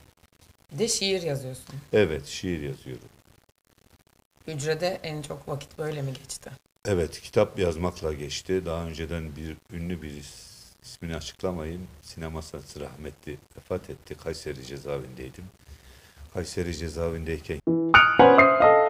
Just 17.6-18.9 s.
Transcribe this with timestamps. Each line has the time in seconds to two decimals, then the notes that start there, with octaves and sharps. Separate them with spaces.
17.67 E3
17.94 D#6 F6 F#6 C#7 D7 F7
18.19 B3 C#4 B4 C5 F#5 G#5
18.37 C5 E5 D#6 C7
18.60 A4 D#5 F5